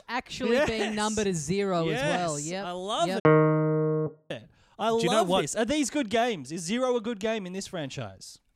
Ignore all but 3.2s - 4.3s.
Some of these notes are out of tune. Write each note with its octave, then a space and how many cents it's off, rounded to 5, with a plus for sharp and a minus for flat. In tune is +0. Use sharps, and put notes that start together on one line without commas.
D#3 -5